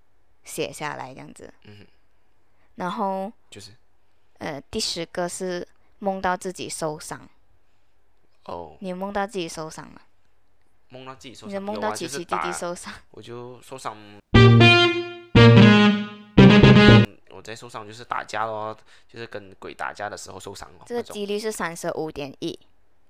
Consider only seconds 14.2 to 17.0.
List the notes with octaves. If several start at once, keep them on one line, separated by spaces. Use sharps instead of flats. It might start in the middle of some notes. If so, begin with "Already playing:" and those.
A#2 G4
F4
A#2 A#3
G3
G#3
C3 G3
G#3
C3 G#3
G#3
A#2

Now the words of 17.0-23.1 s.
我在受伤就是打架咯，就是跟鬼打架的时候受伤哦，这个几率是三十五点一。